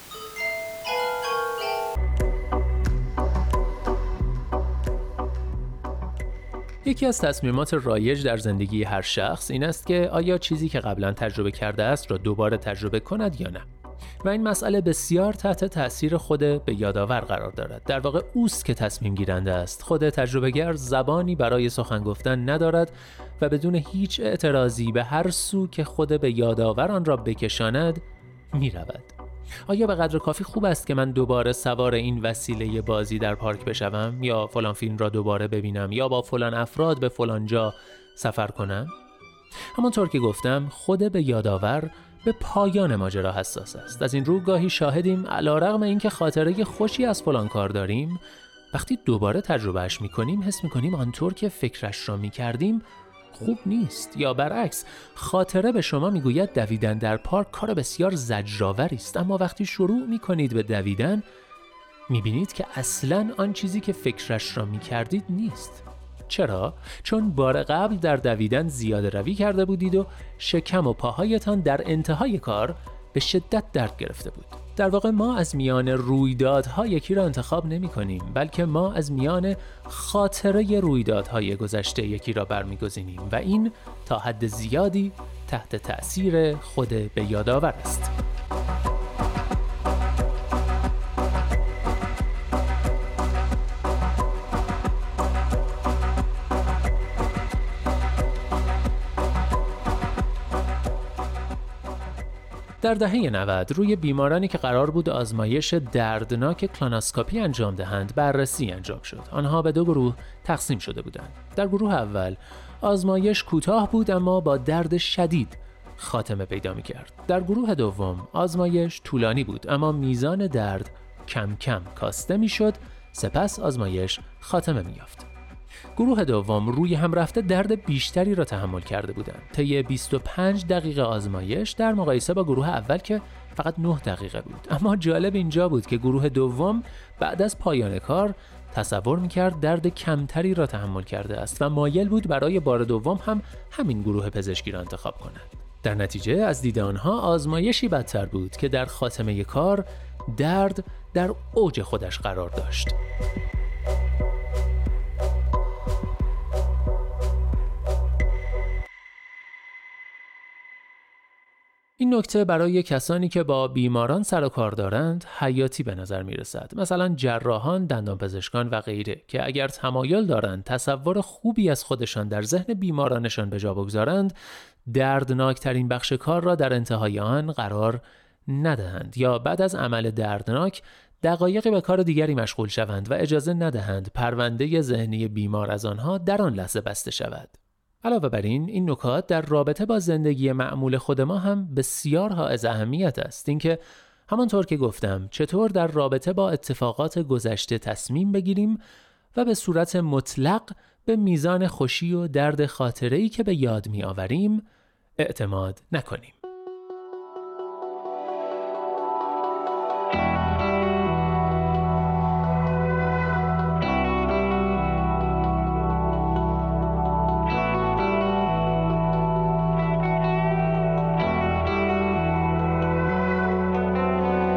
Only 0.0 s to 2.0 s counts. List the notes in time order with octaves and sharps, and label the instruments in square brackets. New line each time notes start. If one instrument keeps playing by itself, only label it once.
[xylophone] A4 D#6
E5 A#5 C7
B4 F5 G#5 A5 B5
F6 F#7
A#4 G#5 C#6 G6 G#6 F#7
G#4 A#4 E5 G5 A5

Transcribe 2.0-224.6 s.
یکی از تصمیمات رایج در زندگی هر شخص این است که آیا چیزی که قبلا تجربه کرده است را دوباره تجربه کند یا نه. و این مسئله بسیار تحت تاثیر خود به یادآور قرار دارد در واقع اوست که تصمیم گیرنده است خود تجربهگر زبانی برای سخن گفتن ندارد و بدون هیچ اعتراضی به هر سو که خود به یادآور آن را بکشاند می رود. آیا به قدر کافی خوب است که من دوباره سوار این وسیله بازی در پارک بشوم یا فلان فیلم را دوباره ببینم یا با فلان افراد به فلان جا سفر کنم؟ همانطور که گفتم خود به یادآور به پایان ماجرا حساس است. از این رو گاهی شاهدیم علا رغم اینکه خاطره خوشی از فلان کار داریم وقتی دوباره تجربهش می‌کنیم حس می‌کنیم آنطور که فکرش را می‌کردیم خوب نیست. یا برعکس خاطره به شما می‌گوید دویدن در پارک کار بسیار زجرآوری است. اما وقتی شروع می‌کنید به دویدن می‌بینید که اصلا آن چیزی که فکرش را می‌کردید نیست. چرا؟ چون بار قبل در دویدن زیاده روی کرده بودید و شکم و پاهایتان در انتهای کار به شدت درد گرفته بود. در واقع ما از میان رویدادها یکی را انتخاب نمی کنیم بلکه ما از میان خاطره رویدادهای گذشته یکی را برمیگزینیم و این تا حد زیادی تحت تأثیر خود به یادآور است. در دهه 90 روی بیمارانی که قرار بود آزمایش دردناک کلاناسکاپی انجام دهند بررسی انجام شد. آنها به دو گروه تقسیم شده بودند. در گروه اول آزمایش کوتاه بود اما با درد شدید خاتمه پیدا می کرد. در گروه دوم آزمایش طولانی بود اما میزان درد کم کم کاسته می شد سپس آزمایش خاتمه می یافت. گروه دوم روی هم رفته درد بیشتری را تحمل کرده بودند. طی 25 دقیقه آزمایش در مقایسه با گروه اول که فقط 9 دقیقه بود. اما جالب اینجا بود که گروه دوم بعد از پایان کار تصور می‌کرد درد کمتری را تحمل کرده است و مایل بود برای بار دوم هم همین گروه پزشکی را انتخاب کند. در نتیجه از دید آنها آزمایشی بدتر بود که در خاتمه کار درد در اوج خودش قرار داشت. نکته برای کسانی که با بیماران سر و کار دارند حیاتی به نظر می رسد. مثلا جراحان، دندانپزشکان و غیره که اگر تمایل دارند تصور خوبی از خودشان در ذهن بیمارانشان به جا بگذارند، دردناکترین بخش کار را در انتهای آن قرار ندهند یا بعد از عمل دردناک دقایقی به کار دیگری مشغول شوند و اجازه ندهند پرونده ذهنی بیمار از آنها در آن لحظه بسته شود. علاوه بر این این نکات در رابطه با زندگی معمول خود ما هم بسیار حائز اهمیت است. اینکه همانطور که گفتم چطور در رابطه با اتفاقات گذشته تصمیم بگیریم و به صورت مطلق به میزان خوشی و درد خاطره‌ای که به یاد می آوریم اعتماد نکنیم.